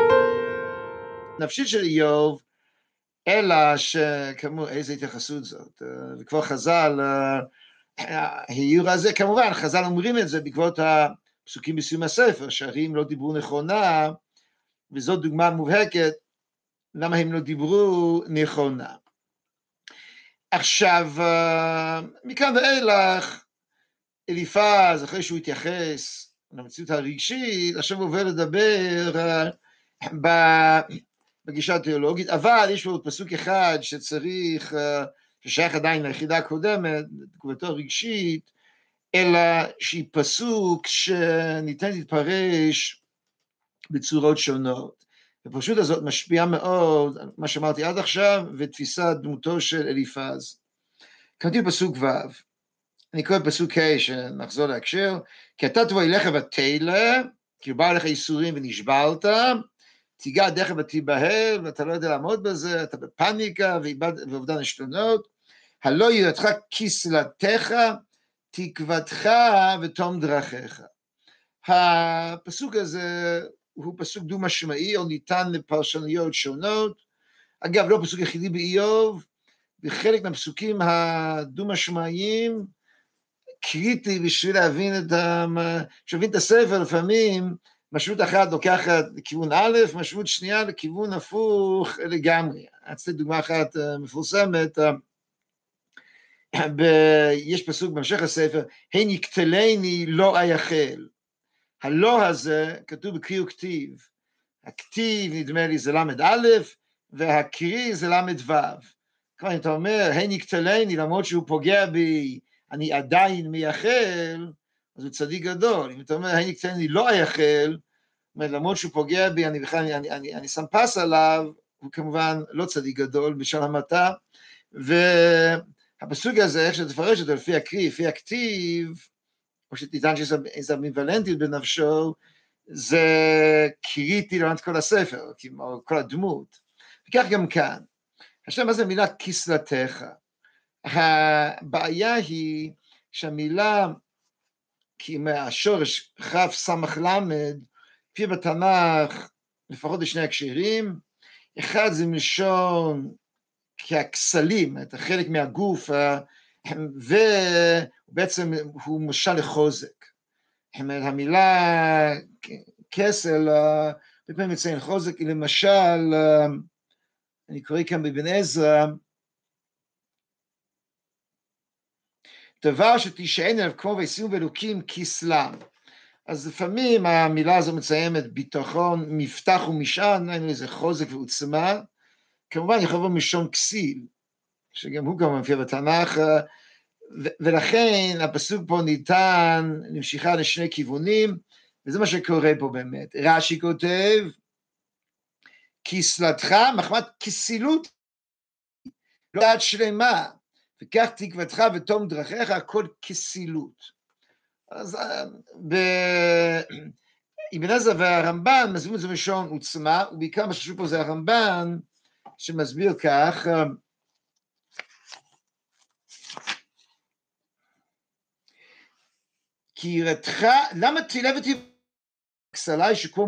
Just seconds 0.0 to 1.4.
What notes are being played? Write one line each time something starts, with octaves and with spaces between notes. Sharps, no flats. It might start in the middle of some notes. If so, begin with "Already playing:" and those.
Already playing: A4 A#4
C5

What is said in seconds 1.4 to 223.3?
נפשית של איוב, אלא שכאמור, איזה התייחסות זאת, וכבר חז"ל העיר הזה, כמובן, חז"ל אומרים את זה בעקבות הפסוקים בסיום הספר, שהרים לא דיברו נכונה, וזאת דוגמה מובהקת למה הם לא דיברו נכונה. עכשיו, אה, מכאן ואילך, אליפז, אחרי שהוא התייחס למציאות הרגשית, עכשיו עובר לדבר אה, בגישה התיאולוגית, אבל יש פה פסוק אחד שצריך, אה, ששייך עדיין ליחידה הקודמת, תגובתו הרגשית, אלא שהיא פסוק שניתן להתפרש בצורות שונות. הפרשות הזאת משפיעה מאוד, מה שאמרתי עד עכשיו, ותפיסת דמותו של אליפז. קראתי בפסוק ו', אני קורא בפסוק ה' שנחזור להקשר, כי אתה תבוא אליך ותלא, כי בא עליך ייסורים ונשברת, תיגע דרך ותיבהל, ואתה לא יודע לעמוד בזה, אתה בפניקה ואובדן עשתונות, הלא יראתך כסלתך, תקוותך ותום דרכיך. הפסוק הזה הוא פסוק דו-משמעי, או ניתן לפרשנויות שונות. אגב, לא פסוק יחידי באיוב, וחלק מהפסוקים הדו-משמעיים קריטי בשביל להבין את, ה... את הספר, לפעמים משמעות אחת לוקחת לכיוון א', משמעות שנייה לכיוון הפוך לגמרי. אצלי דוגמה אחת אה, מפורסמת, אה, ב... יש פסוק בהמשך הספר, הן יקטלני לא אייחל. הלא הזה כתוב בקרי וכתיב. הכתיב נדמה לי זה ל"א, והקרי זה ל"ו. כלומר, אם אתה אומר, הן יקטלני למרות שהוא פוגע בי, אני עדיין מייחל, אז הוא צדיק גדול. אם אתה אומר, הן יקטלני לא אייחל, למרות שהוא פוגע בי, אני בכלל, אני, אני, אני, אני שם פס עליו, הוא כמובן לא צדיק גדול בשל המעטה, והפסוק הזה, איך שתפרש אותו לפי הקריא, לפי הכתיב, שתטען שיש איזו אמביוולנטיות בנפשו, זה קריטי למעט כל הספר, או כל הדמות. וכך גם כאן. עכשיו, מה זה המילה כסלתך? הבעיה היא שהמילה, כי מהשורש כ' סמ"ך למד, כפי בתנ"ך, לפחות בשני הקשרים, אחד זה מלשון ככסלים, את החלק מהגוף, ובעצם הוא משל לחוזק. המילה כסל, הרבה פעמים מציין חוזק, למשל, אני קורא כאן בבן עזרא, דבר שתישען עליו כמו וישימו באלוקים כסלם. אז לפעמים המילה הזו מציימת ביטחון, מפתח ומשען, אין לזה חוזק ועוצמה, כמובן יכול לבוא מלשון כסיל, שגם הוא גם מופיע בתנ"ך, ולכן הפסוק פה ניתן למשיכה לשני כיוונים, וזה מה שקורה פה באמת. רש"י כותב, כסלתך מחמת כסילות, לא דעת שלמה, וכך תקוותך ותום דרכיך, הכל כסילות. אז אבן עזרא והרמב"ן מסבירים את זה בלשון עוצמה, ובעיקר מה שחשוב פה זה הרמב"ן, שמסביר כך, כי יראתך, למה תפילה ותפילה כסלי שכמו